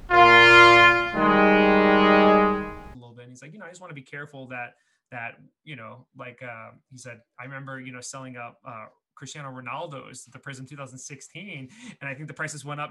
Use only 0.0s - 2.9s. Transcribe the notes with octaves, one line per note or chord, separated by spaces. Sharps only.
A#2 F4
D#3 G3 G#3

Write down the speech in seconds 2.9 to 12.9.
little bit. And he's like, you know, I just want to be careful that that you know, like uh, he said, I remember you know selling up. Uh, Cristiano Ronaldo's the Prizm 2016, and I think the prices went up.